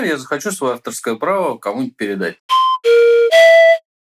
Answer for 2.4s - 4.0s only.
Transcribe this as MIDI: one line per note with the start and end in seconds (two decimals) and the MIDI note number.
2.50 2.75 84
2.84 3.29 70
3.31 3.72 76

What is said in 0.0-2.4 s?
я захочу свое авторское право кому-нибудь передать,